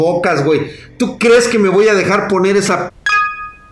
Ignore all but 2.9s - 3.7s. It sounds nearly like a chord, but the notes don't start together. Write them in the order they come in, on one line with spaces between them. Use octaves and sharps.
G#6 D#6 D#7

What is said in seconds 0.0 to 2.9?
bocas, güey. ¿Tú crees que me voy a dejar poner esa